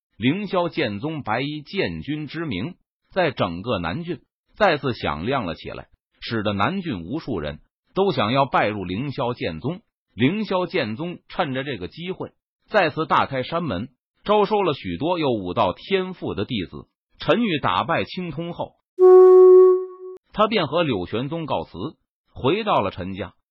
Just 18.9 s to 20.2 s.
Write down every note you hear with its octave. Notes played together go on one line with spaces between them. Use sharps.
F#4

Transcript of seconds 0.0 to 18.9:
凌霄剑宗白衣剑君之名在整个南郡再次响亮了起来，使得南郡无数人都想要拜入凌霄剑宗。凌霄剑宗趁着这个机会，再次大开山门，招收了许多有武道天赋的弟子。陈玉打败青通后，